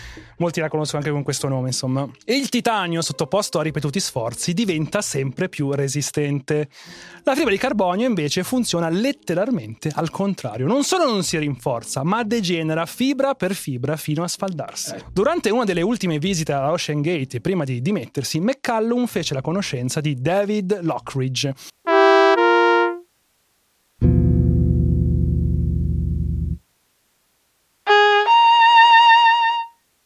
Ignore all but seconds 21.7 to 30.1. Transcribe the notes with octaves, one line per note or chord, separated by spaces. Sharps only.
E4 G4
F4 A#4
A1 D#2 B2 F3
G#4
A#5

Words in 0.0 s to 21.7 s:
Molti la conoscono anche con questo nome, insomma. E il titanio, sottoposto a ripetuti sforzi, diventa sempre più resistente. La fibra di carbonio invece funziona letteralmente al contrario. Non solo non si rinforza, ma degenera fibra per fibra fino a sfaldarsi. Durante una delle ultime visite alla Ocean Gate, prima di dimettersi, McCallum fece la conoscenza di David Lockridge,